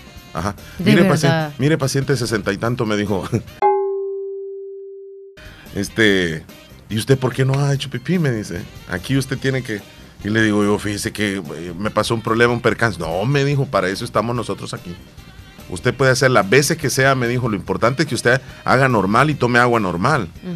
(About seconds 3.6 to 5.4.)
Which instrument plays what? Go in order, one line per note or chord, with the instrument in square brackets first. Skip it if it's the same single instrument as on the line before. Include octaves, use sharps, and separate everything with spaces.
[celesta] G4 [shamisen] G#5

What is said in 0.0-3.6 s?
Ajá. Mire, paciente, mire, paciente 60 y tanto, me dijo,